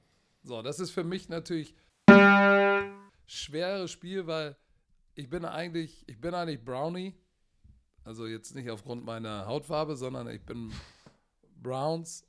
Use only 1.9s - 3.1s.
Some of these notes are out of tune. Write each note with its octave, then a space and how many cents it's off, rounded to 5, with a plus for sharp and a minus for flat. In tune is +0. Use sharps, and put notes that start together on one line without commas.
G3 +25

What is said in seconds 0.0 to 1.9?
So, das ist für mich natürlich